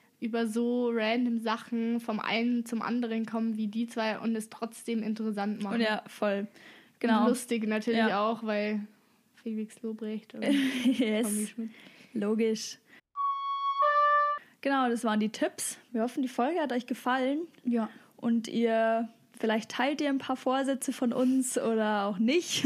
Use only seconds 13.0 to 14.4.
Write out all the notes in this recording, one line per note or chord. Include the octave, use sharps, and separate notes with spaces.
C#6
D5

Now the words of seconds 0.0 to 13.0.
über so random Sachen vom einen zum anderen kommen wie die zwei und es trotzdem interessant machen. Und ja, voll. Und Genau. lustig natürlich Ja. auch, weil Felix Lobrecht und Tommy yes. Schmidt. Logisch.